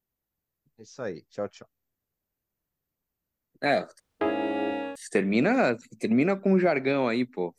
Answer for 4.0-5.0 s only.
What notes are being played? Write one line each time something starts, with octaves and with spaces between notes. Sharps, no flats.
G#2 A#3 C#4 E4 G#4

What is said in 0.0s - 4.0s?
Isso aí. Tchau, tchau. É,